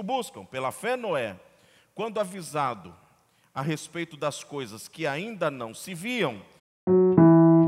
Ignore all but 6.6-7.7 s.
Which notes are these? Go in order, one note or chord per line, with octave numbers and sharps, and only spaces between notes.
F#3
E3